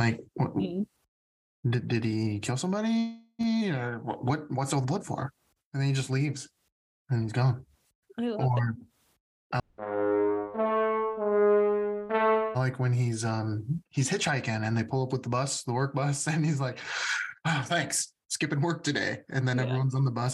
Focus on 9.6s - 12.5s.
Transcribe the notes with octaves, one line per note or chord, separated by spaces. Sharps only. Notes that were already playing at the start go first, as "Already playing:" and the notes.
G#2
A3
G#3
A3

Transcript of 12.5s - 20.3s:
like when he's um he's hitchhiking and they pull up with the bus, the work bus, and he's like, "Oh, thanks, skipping work today." And then Yeah. everyone's on the bus.